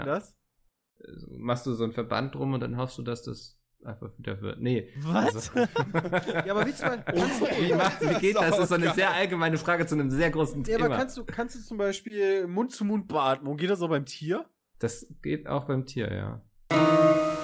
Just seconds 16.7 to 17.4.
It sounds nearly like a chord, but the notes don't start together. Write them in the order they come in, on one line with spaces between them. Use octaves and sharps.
E3 D#4 D#3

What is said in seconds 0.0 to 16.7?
denn das? Also, machst du so einen Verband drum und dann hoffst du, dass das einfach wieder wird. Nee. Was? Also, Ja, aber du mal, du, wie, macht, wie geht das? Das ist so eine sehr allgemeine Frage zu einem sehr großen ja, Thema. aber kannst du, kannst du zum Beispiel Mund-zu-Mund-Beatmung, geht das auch beim Tier? das geht auch beim Tier, ja.